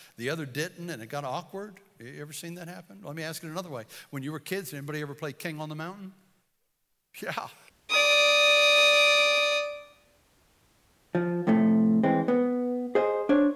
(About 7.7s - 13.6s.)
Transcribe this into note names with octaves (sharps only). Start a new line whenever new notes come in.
D5 D#6
F3
F2 A2 C3 A3
E3 G#3 C4
B3
G#4 C5 D#5
D4 C5 C#5